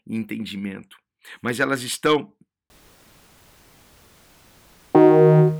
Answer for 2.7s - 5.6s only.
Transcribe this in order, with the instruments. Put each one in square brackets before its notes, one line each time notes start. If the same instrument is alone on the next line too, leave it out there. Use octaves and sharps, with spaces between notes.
[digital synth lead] D#3 [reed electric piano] F#4